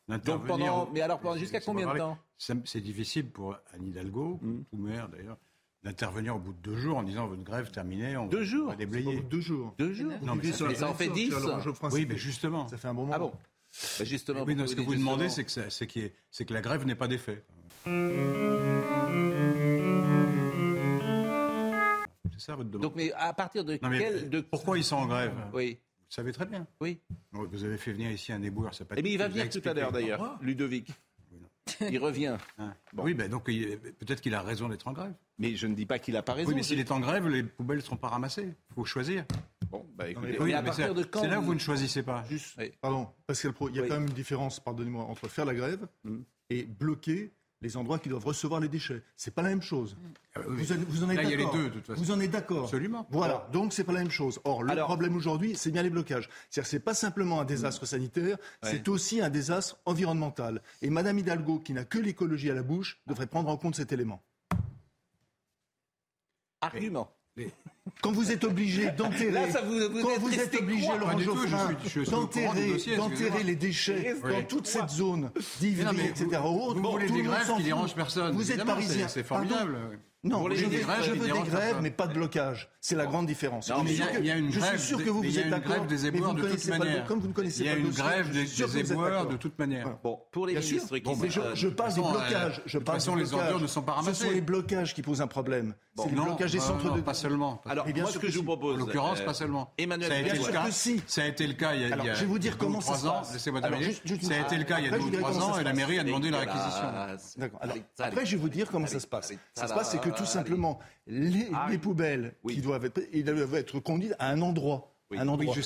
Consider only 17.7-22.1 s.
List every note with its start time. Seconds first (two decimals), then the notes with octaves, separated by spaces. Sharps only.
17.86 F3
18.10 C#3
18.35 G#3
18.59 C#3
18.83 D4
19.07 F3
19.31 D3
19.55 D3
19.79 F#3
20.03 D3
20.27 C#3
20.52 F3
20.76 C#3
21.00 A3
21.24 D4
21.49 A3
21.72 G#4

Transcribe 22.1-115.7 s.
C'est ça votre demande. Donc, mais à partir de quel, de... Pourquoi ils sont en grève? Oui. Vous savez très bien. Oui. Vous avez fait venir ici un éboueur, c'est pas. Eh bien, il va venir tout à l'heure d'ailleurs, Ludovic. Il revient. Hein. Oui, ben donc peut-être qu'il a raison d'être en grève. Mais je ne dis pas qu'il n'a pas raison. Oui, mais s'il est en grève, les poubelles ne seront pas ramassées. Il faut choisir. Bon, bah écoutez, mais, à partir de quand C'est là où vous ne choisissez pas. Juste, Pardon, Pascal Pro, il y a quand même une différence, pardonnez-moi, entre faire la grève mm. et bloquer les endroits qui doivent recevoir les déchets. C'est pas la même chose. Ah vous, en, êtes d'accord. Il y a les deux, de toute façon. Vous en êtes d'accord. Absolument. Voilà. Donc c'est pas la même chose. Or, le problème aujourd'hui, c'est bien les blocages. C'est-à-dire, c'est pas simplement un désastre sanitaire, c'est aussi un désastre environnemental. Et Madame Hidalgo, qui n'a que l'écologie à la bouche, devrait prendre en compte cet élément. Argument. Quand vous êtes obligé d'enterrer, quand vous êtes obligé, Laurent Geoffrin, d'enterrer les déchets dans toute cette zone d'Ivry, etc. Vous voulez des grèves qui dérangent personne. Vous êtes parisien. C'est formidable. Non, je, veux, je veux des grèves, mais pas de blocage. C'est la grande différence. Non, mais il y, a une grève. Je suis sûr que vous, vous êtes d'accord. grève des éboueurs de toute manière. Comme vous ne connaissez pas Il y a une grève des éboueurs de toute manière. Bon, pour les ministres qui je passe des blocages. De toute façon, les ordures ne sont pas ramassées. Ce sont les blocages qui posent un problème. C'est les blocages des centres de. Pas seulement. Alors, moi, ce que je vous propose. En l'occurrence, pas seulement. Emmanuel ça a été le cas. Ça a été le cas il y a. Je vais vous dire comment ça se passe. Laissez-moi terminer. Ça a été le cas il y a deux ou trois ans et la mairie a demandé la réquisition. D'accord. Après, je vais vous dire comment ça se passe. Ça se passe, c'est que tout simplement les, ah poubelles qui doivent être, ils doivent être conduites à un endroit. Un endroit.